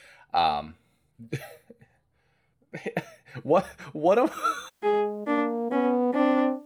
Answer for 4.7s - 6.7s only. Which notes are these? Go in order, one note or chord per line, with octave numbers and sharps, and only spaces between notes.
G#3 G#4
A#3 D4
B3 C#4
C4 D4